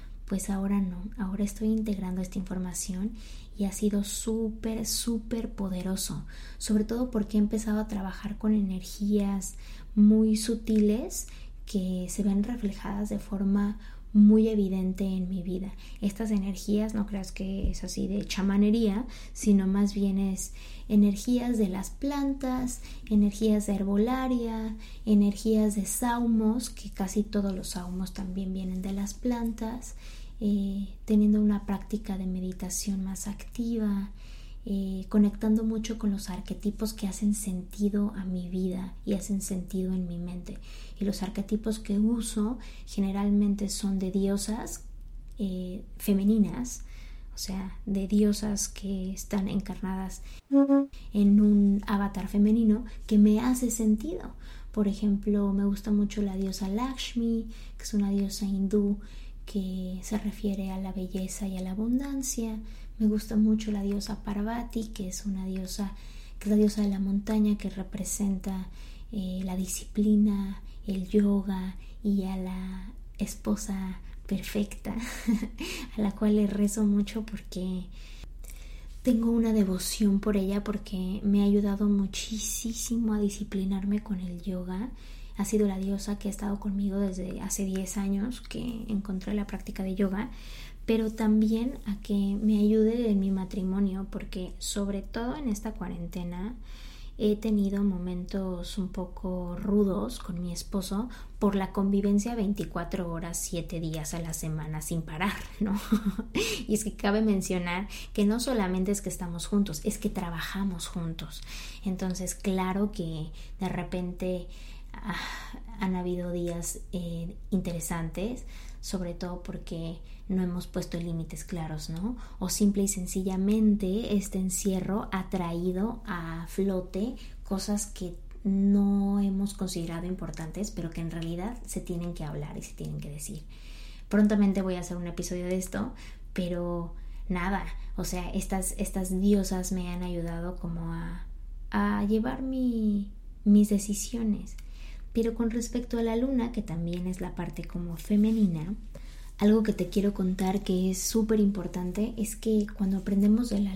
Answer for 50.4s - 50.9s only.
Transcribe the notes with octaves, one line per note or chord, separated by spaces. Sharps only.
C#4
C#4